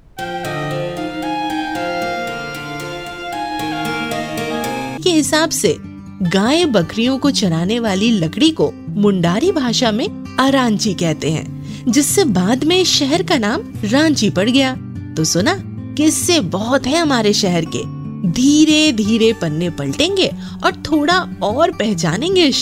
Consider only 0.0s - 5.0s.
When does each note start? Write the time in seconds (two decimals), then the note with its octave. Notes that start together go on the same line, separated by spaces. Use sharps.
0.18 F3 G5
0.44 D3 D#5
0.71 F3
0.97 D#4 F5
1.22 D#4 G#5
1.49 D#4 G5
1.75 F3 F5
2.02 A#3
2.27 D3
2.55 D3
2.80 F3
3.06 F3
3.32 D#4 G#5
3.59 D#3
3.72 F5
3.85 A#3
4.11 D#3 D#5
4.37 A#3
4.51 G#5
4.64 C3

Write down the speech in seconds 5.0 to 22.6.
के हिसाब से गाय बकरियों को चराने वाली लकड़ी को मुंडारी भाषा में अरांची कहते हैं, जिससे बाद में शहर का नाम रांची पड़ गया। तो सुना किस्से बहुत है हमारे शहर के। धीरे धीरे पन्ने पलटेंगे और थोड़ा और पहचानेंगे इस